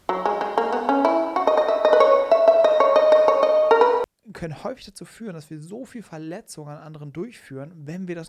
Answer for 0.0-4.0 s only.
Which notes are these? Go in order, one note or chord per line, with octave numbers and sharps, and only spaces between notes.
F#3
G#3
G#3
A#3
B3
C#4
E4
F#4
D#5
D#5
E5
D#5
B4
C#5
E5
E5
D#5
C#5
D#5
D#5
C#5
D#5
A#4
B4